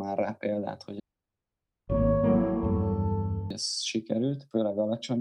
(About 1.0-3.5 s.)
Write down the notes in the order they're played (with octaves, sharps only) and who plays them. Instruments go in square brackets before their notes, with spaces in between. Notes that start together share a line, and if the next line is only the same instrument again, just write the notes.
[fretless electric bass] G#1 D#3 A#3 [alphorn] C#5
[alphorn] A2 [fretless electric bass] F#3 G3 A#3
[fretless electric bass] E2 G2 [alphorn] A4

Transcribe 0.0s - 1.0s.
már rá példát, hogy